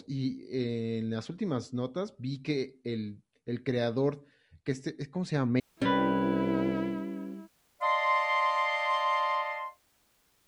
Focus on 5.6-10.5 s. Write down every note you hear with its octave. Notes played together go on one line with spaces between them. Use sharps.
C2 G3 C#4 E4 B4
D5 D#5 F5 A5 C6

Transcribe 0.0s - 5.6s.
Y eh, en las últimas notas vi que el, el creador, que este, ¿cómo se llama?